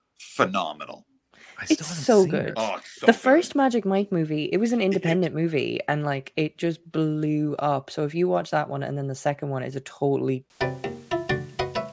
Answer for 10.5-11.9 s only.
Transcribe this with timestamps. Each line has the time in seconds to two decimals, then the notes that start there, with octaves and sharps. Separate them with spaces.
10.61 C3 F#3 B4 D5
10.84 D#2
11.11 E4 F4
11.30 D3 F#4 D5 C6
11.59 F#4 B4 D#5 F#5 C6 D#6
11.75 B4 C#5 E5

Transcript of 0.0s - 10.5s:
phenomenal. I It's so good. it. Oh, it's so the good. first Magic Mike movie, it was an independent movie and like it just blew up. So if you watch that one and then the second one is a totally